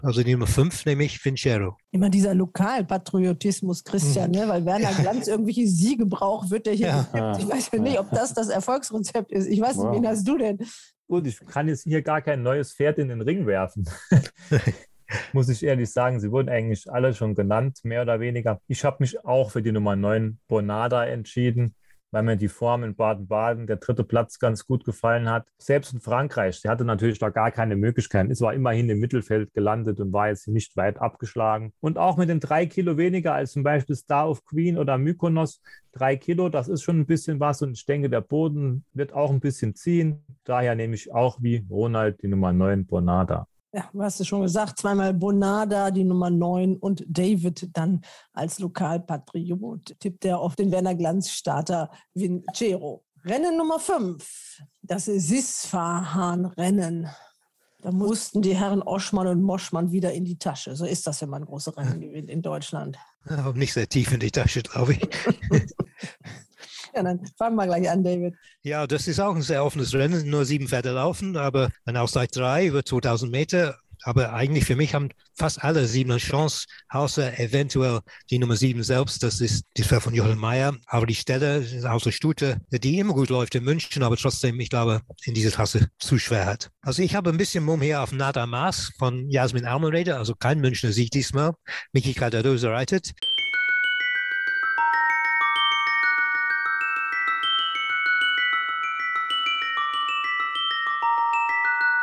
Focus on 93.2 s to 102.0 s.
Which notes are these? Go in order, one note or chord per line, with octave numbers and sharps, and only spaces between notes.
G7
C#7
F#6
F#6
F#7
B6
G6
G6
G6
E6
A#5
A#6
C#7
A#6
D6
G7
C#7
A#6
F#6
F#6
A#6
G6
E6
E7
E7
B6
E6
G7
F#7
C#7
F#6
F#6
F#7
B6
E6
E6
D7
B6
E6
F#7
D7
A#6
D6
F#7
E7
B6
E6
G7
A#6
D6
A#5
A#5
E7
B6
F#6
F#6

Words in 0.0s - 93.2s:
Also die Nummer fünf nehme ich Vincero. Immer dieser Lokalpatriotismus, Christian, ne? weil Werner Glanz irgendwelche Siege braucht, wird der hier Ja. Ich weiß ja nicht, ob das das Erfolgsrezept ist. Ich weiß nicht, Wow. wen hast du denn? Gut, ich kann jetzt hier gar kein neues Pferd in den Ring werfen. Muss ich ehrlich sagen, sie wurden eigentlich alle schon genannt, mehr oder weniger. Ich habe mich auch für die Nummer 9 Bonada entschieden, weil mir die Form in Baden-Baden, der dritte Platz, ganz gut gefallen hat. Selbst in Frankreich, sie hatte natürlich da gar keine Möglichkeiten. Es war immerhin im Mittelfeld gelandet und war jetzt nicht weit abgeschlagen. Und auch mit den drei Kilo weniger als zum Beispiel Star of Queen oder Mykonos, drei Kilo, das ist schon ein bisschen was und ich denke, der Boden wird auch ein bisschen ziehen. Daher nehme ich auch wie Ronald die Nummer 9 Bonada. Ja, du hast es schon gesagt, zweimal Bonada, die Nummer 9 und David dann als Lokalpatriot tippt er auf den Werner Glanz Starter Vincero. Rennen Nummer 5, das Sisfahan-Rennen. Da mussten die Herren Oschmann und Moschmann wieder in die Tasche. So ist das, wenn man große Rennen gewinnt in Deutschland. Aber nicht sehr tief in die Tasche, glaube ich. Ja, dann fangen wir gleich an, David. Ja, das ist auch ein sehr offenes Rennen. Nur sieben Pferde laufen, aber dann auch seit drei über 2000 Meter. Aber eigentlich für mich haben fast alle sieben eine Chance, außer eventuell die Nummer sieben selbst. Das ist die Pferd von Johann Meyer. Aber die Stelle, außer Stute, die immer gut läuft in München, aber trotzdem, ich glaube, in dieser Klasse zu schwer hat. Also ich habe ein bisschen Mumm hier auf Nada Maas von Jasmin Almenrede, also kein Münchner Sieg diesmal. Micky Calderosa reitet.